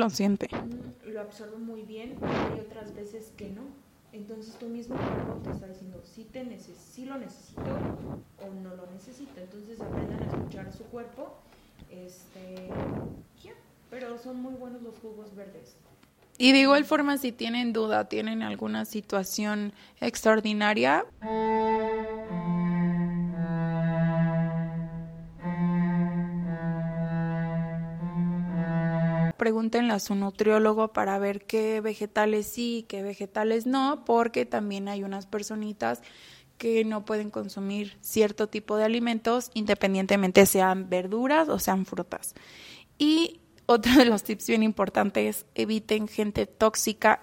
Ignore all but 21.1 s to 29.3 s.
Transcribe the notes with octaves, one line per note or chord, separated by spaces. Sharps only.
A3
F3
E3
F3
E3
E3
F3
E3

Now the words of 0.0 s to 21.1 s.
lo siente. Lo absorbe muy bien, hay otras veces que no. Entonces tú mismo te está diciendo si, te si lo necesito o no lo necesito. Entonces aprendan a escuchar su cuerpo. Este, pero son muy buenos los jugos verdes. Y de igual forma, si tienen duda, tienen alguna situación extraordinaria,